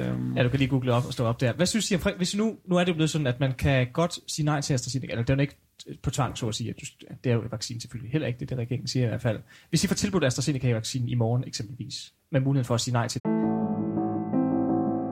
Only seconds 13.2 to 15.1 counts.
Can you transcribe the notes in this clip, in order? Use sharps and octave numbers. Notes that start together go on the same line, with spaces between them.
E3 A3
A1
G#2
A1
A1
A1
E3 C4
A1
A1
E3